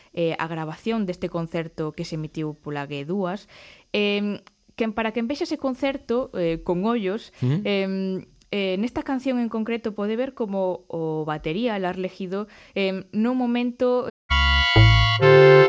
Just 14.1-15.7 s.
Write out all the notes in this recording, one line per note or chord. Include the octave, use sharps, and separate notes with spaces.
C#2 F5 B5 C#6
A1 A2
D3 F4 G4 A4 C5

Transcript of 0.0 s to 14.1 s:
eh, a grabación deste concerto que se emitiu pola G2 eh, quen para quen vexa ese concerto eh, con ollos uh -huh. eh, Eh, nesta canción en concreto pode ver como o batería Larlegido eh, nun momento